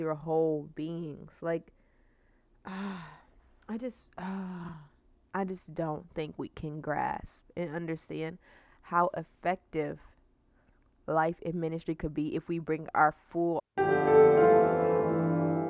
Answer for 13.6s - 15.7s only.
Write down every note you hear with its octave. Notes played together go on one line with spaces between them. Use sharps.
G1 F2 D3 F3 G4
A4
G1 F2 E3 A3 F4
G1 G2 E3